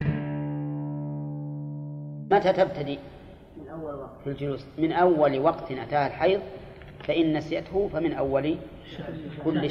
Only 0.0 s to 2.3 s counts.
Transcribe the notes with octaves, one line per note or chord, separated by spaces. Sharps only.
D3 A3